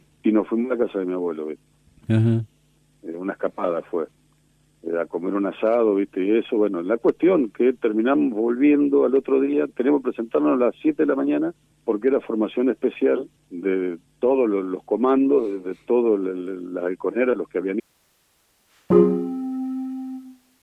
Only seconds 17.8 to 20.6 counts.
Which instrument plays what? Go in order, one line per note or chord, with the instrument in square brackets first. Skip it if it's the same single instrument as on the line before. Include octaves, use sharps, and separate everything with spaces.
[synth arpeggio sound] F#3 F4 G#4 [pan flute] C4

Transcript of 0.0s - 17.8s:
y nos fuimos a la casa de mi abuelo, ¿viste? Eh, una escapada fue. a comer un asado, ¿viste? Y eso, bueno, la cuestión que terminamos volviendo al otro día, tenemos que presentarnos a las 7 de la mañana porque era formación especial de todos los, comandos, de, todas las halconeras, los que habían